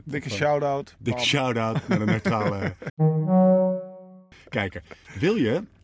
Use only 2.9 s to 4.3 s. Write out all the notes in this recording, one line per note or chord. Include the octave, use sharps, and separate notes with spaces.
D#3
F#3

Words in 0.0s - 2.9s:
Dikke shout-out. Dikke shout-out naar de Neutrale